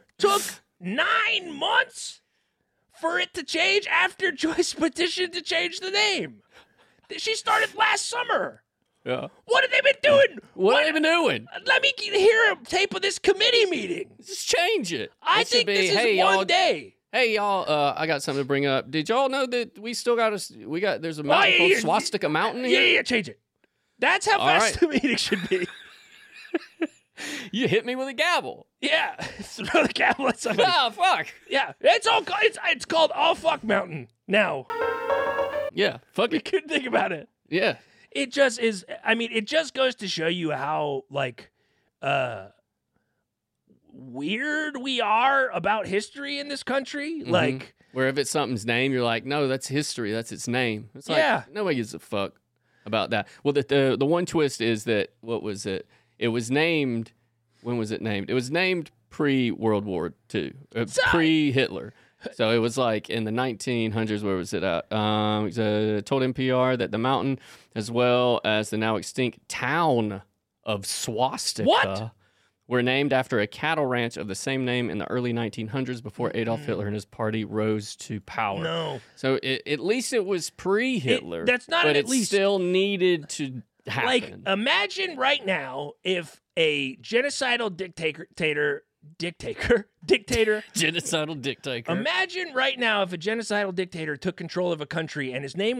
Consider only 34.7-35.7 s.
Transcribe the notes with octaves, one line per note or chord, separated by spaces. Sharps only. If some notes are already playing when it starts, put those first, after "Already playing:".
Already playing: A4 A#4
C5
C#5
C5
C#5
C#5
D5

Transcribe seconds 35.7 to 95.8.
Yeah, fuck You couldn't think about it. Yeah, It just is. I mean, it just goes to show you how like uh weird we are about history in this country. Mhm. Like, where if it's something's name, you're like, no, that's history. That's its name. It's like Yeah. nobody gives a fuck about that. Well, the, the the one twist is that what was it? It was named. When was it named? It was named pre World War II, uh, pre Hitler. So it was like in the 1900s. Where was it at? Um, it uh, told NPR that the mountain, as well as the now extinct town of Swastika, What? were named after a cattle ranch of the same name in the early 1900s before Adolf Hitler and his party rose to power. no, So it, at least it was pre-Hitler. that's not but an it at least. still needed to happen. like imagine right now if a genocidal dictator, dictator, dictator, genocidal dictator. Imagine right now if a genocidal dictator took control of a country and his name